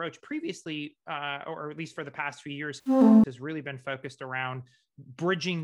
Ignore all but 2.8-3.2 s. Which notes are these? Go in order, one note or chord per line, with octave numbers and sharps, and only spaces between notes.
C4
A3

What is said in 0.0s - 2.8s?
Roach previously, uh, or at least for the past few years,